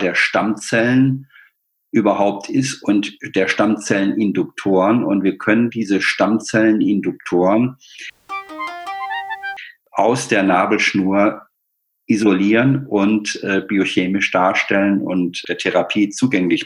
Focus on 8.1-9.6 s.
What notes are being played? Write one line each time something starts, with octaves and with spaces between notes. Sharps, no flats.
G4 D6
D#4
C6
F4
G4 D6
C6
A5
A#5
A5
G5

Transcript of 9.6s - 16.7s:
aus der Nabelschnur isolieren und äh, biochemisch darstellen und der Therapie zugänglich